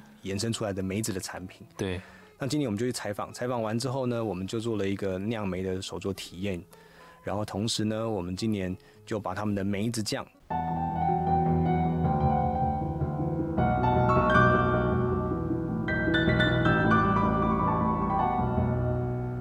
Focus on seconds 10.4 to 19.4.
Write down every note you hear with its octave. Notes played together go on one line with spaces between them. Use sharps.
E2 F#5 A5
E2 A5
G5
E2
F#5
G5
F#3
E2 G5
E2
F#3 F#5
E2
D2 G5
D2 G5
F#5
D2
G5
D2
E3
D2
E3
E3
B1 F#5
B2
F#5 A5
B1
C#6 E6
B1
G6
B1 D6 F#6
B1
B1
B1
B1
E3
E3
A2
B1 G6 B6
E3
F#6 A6
B1 B6
F#6 A6
E3
A1 E6 G6
A2
D6 F#6
G3
B5 D6
A1
A2 D6
C#6
A1 B5
A5 C#6
A2 B5
C#6
B5
G3 C#6
G5 B5
B2 F#5 A5
B1
B1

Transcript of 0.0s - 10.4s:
延伸出来的梅子的产品。对，那今年我们就去采访，采访完之后呢，我们就做了一个酿梅的手作体验，然后同时呢，我们今年就把他们的梅子酱